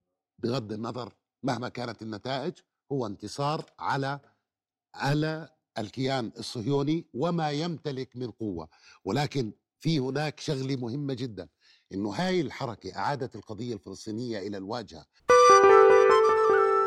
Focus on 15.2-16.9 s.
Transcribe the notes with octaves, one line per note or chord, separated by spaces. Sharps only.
B4 D6
G4
G4
A4 E6
B4 D6
A4 C6
D6
A4
E6
D6
G4 F#6
E6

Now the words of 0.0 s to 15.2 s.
بغض النظر مهما كانت النتائج هو انتصار على على الكيان الصهيوني وما يمتلك من قوة. ولكن في هناك شغلة مهمة جدا. إنه هاي الحركة أعادت القضية الفلسطينية إلى الواجهة.